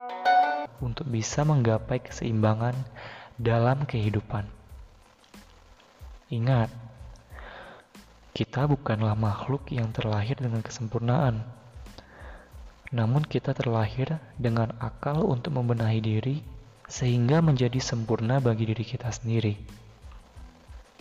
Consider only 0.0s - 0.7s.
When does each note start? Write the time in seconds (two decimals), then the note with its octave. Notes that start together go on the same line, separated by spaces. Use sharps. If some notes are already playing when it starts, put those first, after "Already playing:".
Already playing: B3
0.09 F#3
0.25 C#3 F#5
0.43 D4